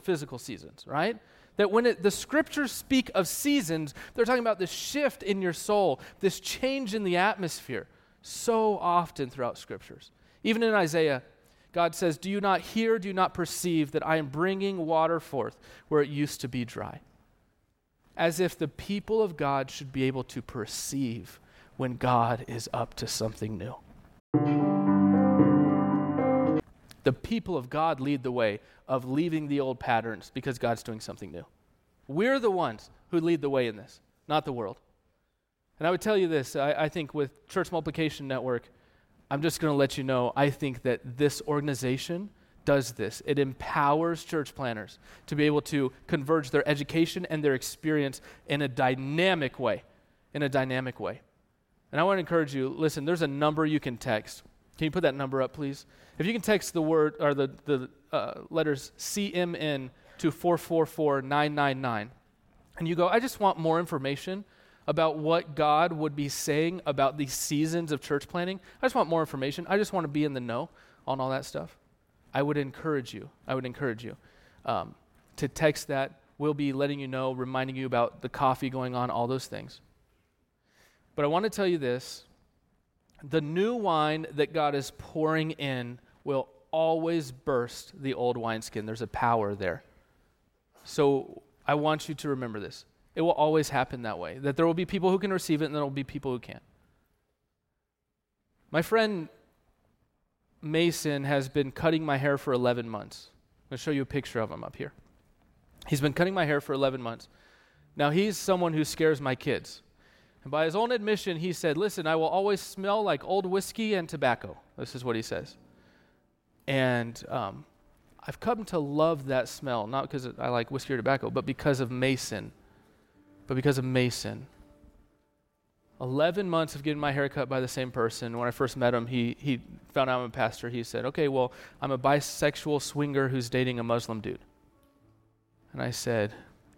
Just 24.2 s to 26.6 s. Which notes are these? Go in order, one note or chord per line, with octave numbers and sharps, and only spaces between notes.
D3
G3
G2
C4
D3
G3
G2
C4
D#3